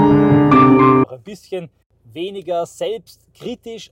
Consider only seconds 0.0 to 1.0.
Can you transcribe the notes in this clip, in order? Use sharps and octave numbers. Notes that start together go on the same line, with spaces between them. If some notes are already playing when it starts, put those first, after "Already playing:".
Already playing: D3 G#3 G#5 A#5
D3
D3
C3 D6
C3
C6